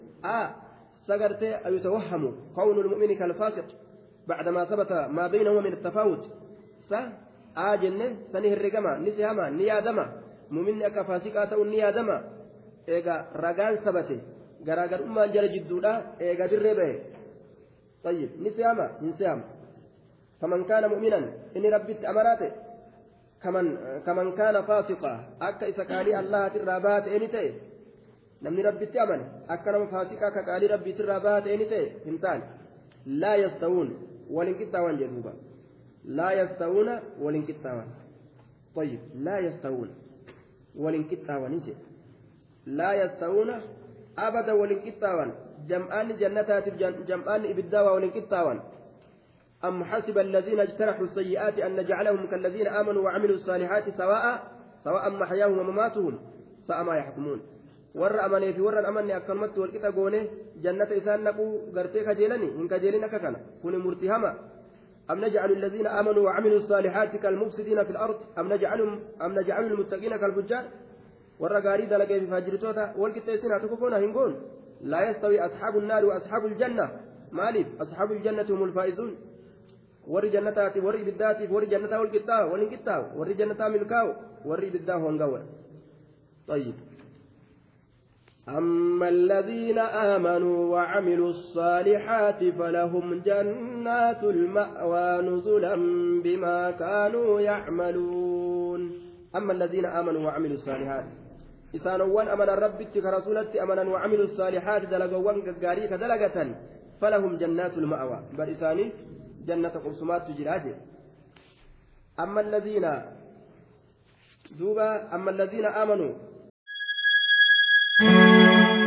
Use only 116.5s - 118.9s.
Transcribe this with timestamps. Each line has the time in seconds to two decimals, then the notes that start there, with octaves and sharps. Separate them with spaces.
116.66 G#6
118.01 F#3 A3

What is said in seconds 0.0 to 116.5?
aa sagartee ayutawahhamu qawnu lmu'mini kalfaasiq بعدما ثبت ما بينهما من التفاوت س آ جنة سني هرقما نسيهما نيادما muminni akka faasiqaa ta'uun ni yaadama eega ragaan sabate garaagarummaan jala jidduudha eega dirree bahe طيب ni se'ama hin se'ama faman kaana mu'minan inni rabbitti amaraate kaman kaman kaana faasiqaa akka isa qaalii allahatirraa baha ta'e ni ta'e namni rabbitti amane akka nama faasiqaa akka qaalii rabbiitirraa baha ta'e ni ta'e hin yastawuuna waliin qixxaawan طيب لا يستوون yasta'uuna abada waliin qixxaawan jam'aanni jannataatiif jam'aanni ibiddaa waa waliin qixxaawan أم حسب الذين اجترحوا السيئات أن نجعلهم كالذين آمنوا وعملوا الصالحات سواء سواء محياهم ومماتهم ساء ما يحكمون warra amanee fi warra amanne akkanumatti walqixa goone jannata isaan naquu gartee kajeelani hin kajeelin akka kana kun murtii hama أم نجعل الذين آمنوا وعملوا الصالحات كالمفسدين في الأرض؟ أم نجعلهم أم نجعل المتقين كالفجار؟ والرقاري دلقي في فاجرتوتا والكتيسين هتكفون هنقول لا يستوي أصحاب النار وأصحاب الجنة. مالف أصحاب الجنة هم الفائزون. warri ibiddaatiif warri jannataa wal qixxaawu waliin qixxaawu warri jannataa milkaa'u warri ibiddaa hongawa طيب. أما الذين آمنوا وعملوا الصالحات فلهم جنات المأوى نزلا بما كانوا يعملون. أما الذين آمنوا وعملوا الصالحات إسانوان أمن الرب كرسولة أمنا وعملوا الصالحات دلقوان قاري كدلقة فلهم جنات المأوى. بل إساني جنة قرسمات تجراجه أما الذين دوبا أما الذين آمنوا